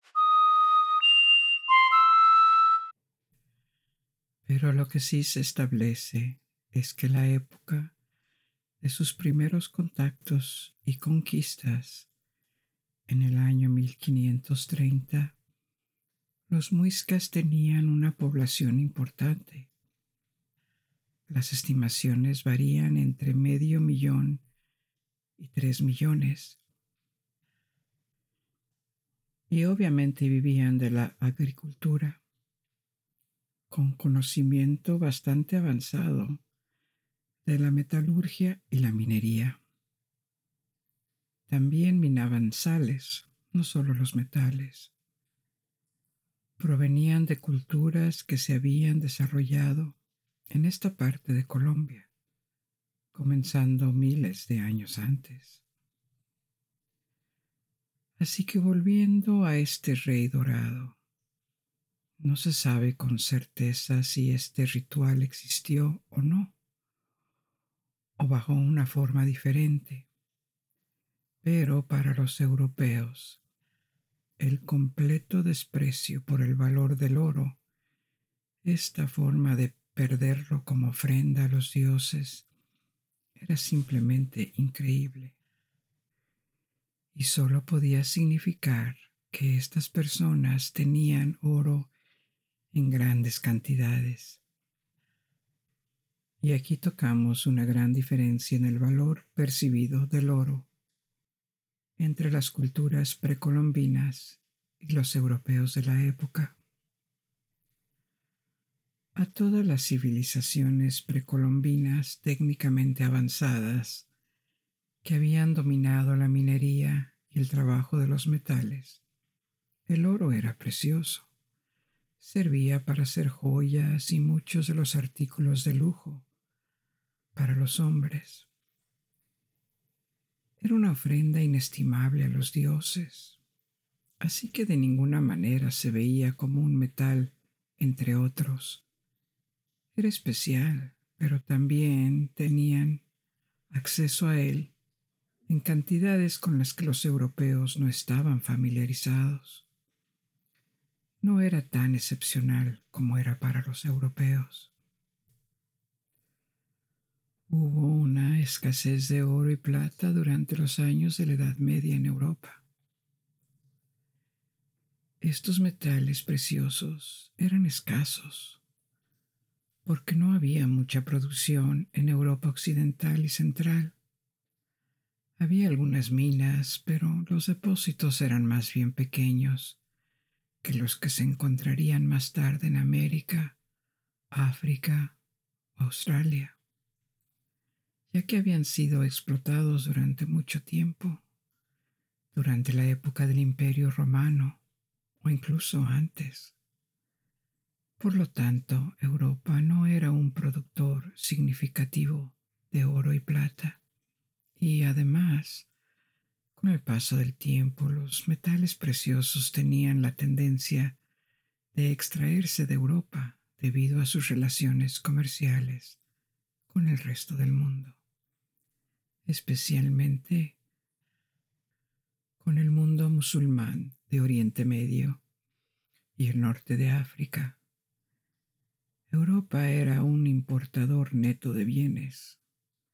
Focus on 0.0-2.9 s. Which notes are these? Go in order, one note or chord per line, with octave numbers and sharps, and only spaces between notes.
D#6
F7
C6
E6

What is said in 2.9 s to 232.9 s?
Pero lo que sí se establece es que la época de sus primeros contactos y conquistas en el año 1530, los muiscas tenían una población importante. Las estimaciones varían entre medio millón y tres millones. Y obviamente vivían de la agricultura, con conocimiento bastante avanzado de la metalurgia y la minería. También minaban sales, no solo los metales. Provenían de culturas que se habían desarrollado en esta parte de Colombia comenzando miles de años antes. Así que volviendo a este rey dorado, no se sabe con certeza si este ritual existió o no, o bajo una forma diferente, pero para los europeos, el completo desprecio por el valor del oro, esta forma de perderlo como ofrenda a los dioses, era simplemente increíble. Y solo podía significar que estas personas tenían oro en grandes cantidades. Y aquí tocamos una gran diferencia en el valor percibido del oro entre las culturas precolombinas y los europeos de la época. A todas las civilizaciones precolombinas técnicamente avanzadas que habían dominado la minería y el trabajo de los metales, el oro era precioso, servía para hacer joyas y muchos de los artículos de lujo para los hombres. Era una ofrenda inestimable a los dioses, así que de ninguna manera se veía como un metal entre otros. Era especial, pero también tenían acceso a él en cantidades con las que los europeos no estaban familiarizados. No era tan excepcional como era para los europeos. Hubo una escasez de oro y plata durante los años de la Edad Media en Europa. Estos metales preciosos eran escasos porque no había mucha producción en Europa occidental y central. Había algunas minas, pero los depósitos eran más bien pequeños que los que se encontrarían más tarde en América, África, Australia ya que habían sido explotados durante mucho tiempo, durante la época del Imperio Romano o incluso antes. Por lo tanto, Europa no era un productor significativo de oro y plata, y además, con el paso del tiempo, los metales preciosos tenían la tendencia de extraerse de Europa debido a sus relaciones comerciales con el resto del mundo especialmente con el mundo musulmán de Oriente Medio y el norte de África. Europa era un importador neto de bienes.